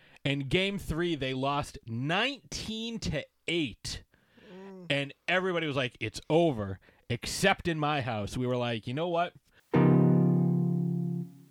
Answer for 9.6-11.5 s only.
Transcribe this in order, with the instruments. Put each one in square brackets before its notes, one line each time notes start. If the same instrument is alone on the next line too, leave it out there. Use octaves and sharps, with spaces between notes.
[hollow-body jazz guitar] C#3 F3 B3 D#4 G4 A#4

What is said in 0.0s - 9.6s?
and Game Three they lost nineteen to eight, and everybody was like, "It's over." Except in my house, we were like, "You know what?